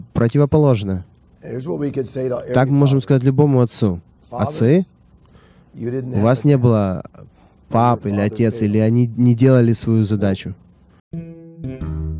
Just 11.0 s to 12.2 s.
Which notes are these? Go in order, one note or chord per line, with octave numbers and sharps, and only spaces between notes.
E3
C3
D#2